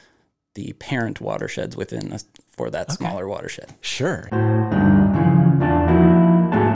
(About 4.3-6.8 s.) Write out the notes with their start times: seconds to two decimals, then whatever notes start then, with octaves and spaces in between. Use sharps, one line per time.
4.32 A2 F#4 C5
4.72 D2 G2 G3 D4 D#4
5.14 C#3 E3 F3
5.60 E2 D4 F4 D5 A5
5.88 F3 A#3 D#4 E4 F#4
6.52 G#2 A3 A#3 F#4 G#4 A5